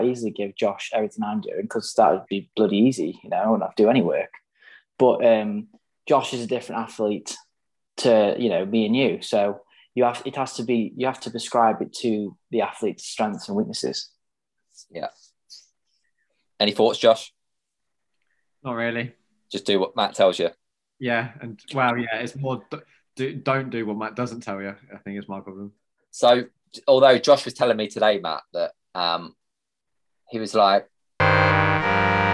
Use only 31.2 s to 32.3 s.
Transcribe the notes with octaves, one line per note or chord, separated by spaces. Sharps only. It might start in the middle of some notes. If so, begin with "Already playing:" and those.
Already playing: G2 D#3 C5
G2 F3 A#4